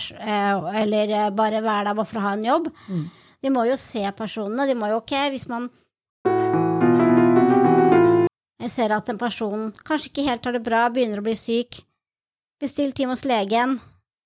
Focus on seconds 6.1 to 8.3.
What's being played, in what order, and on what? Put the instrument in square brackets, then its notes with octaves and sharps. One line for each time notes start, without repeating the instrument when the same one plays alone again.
[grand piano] A2 F#4
E3
B2 F4
E4
B2
F4
C3 F#4
G4
E3 F#4
F#4
A2 F4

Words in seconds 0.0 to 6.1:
eh, eller eh, bare være der bare for å ha en jobb. Mm. De må jo se personene. De må jo, ok, Hvis man